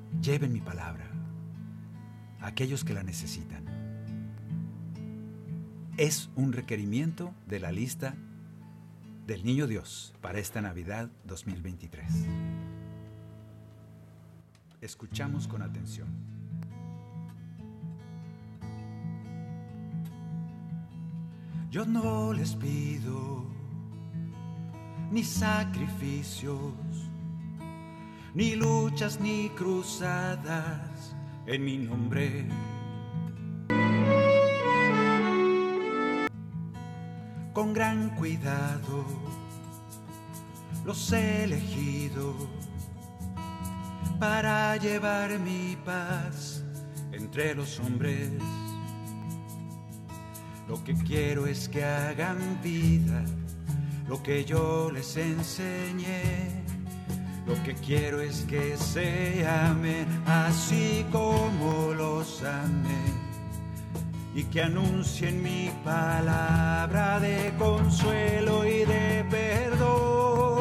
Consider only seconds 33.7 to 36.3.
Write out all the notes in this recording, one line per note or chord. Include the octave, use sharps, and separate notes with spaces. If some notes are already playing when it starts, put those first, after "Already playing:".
Already playing: A2 F3 G#3 D4 B4
C#5
D3 G#3 D4 B4
A4
F#4
F3 B3 D4 A4